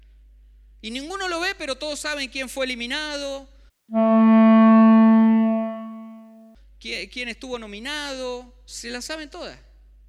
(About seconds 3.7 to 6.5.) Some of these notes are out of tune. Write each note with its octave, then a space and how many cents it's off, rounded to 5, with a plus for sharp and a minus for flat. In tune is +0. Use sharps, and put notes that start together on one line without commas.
A3 +20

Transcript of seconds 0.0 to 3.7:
y ninguno lo ve, pero todos saben quién fue eliminado,